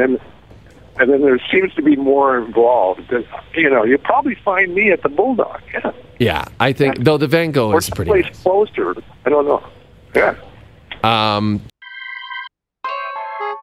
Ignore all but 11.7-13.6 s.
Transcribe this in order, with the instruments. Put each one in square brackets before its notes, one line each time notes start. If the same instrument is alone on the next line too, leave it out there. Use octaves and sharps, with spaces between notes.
[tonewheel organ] B5 C6 G6
[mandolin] C5 C#5 [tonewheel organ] E5 G5 D#6 [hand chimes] C6
[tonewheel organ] E5 G#5 C6 [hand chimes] A5 C#6
[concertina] G#4